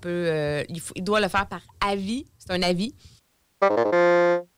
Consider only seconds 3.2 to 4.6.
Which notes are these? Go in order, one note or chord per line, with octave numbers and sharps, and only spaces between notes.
G3
G#2
A#2
G#2
F3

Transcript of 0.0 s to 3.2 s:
peut, euh, il, faut- il doit le faire par avis. C'est un avis.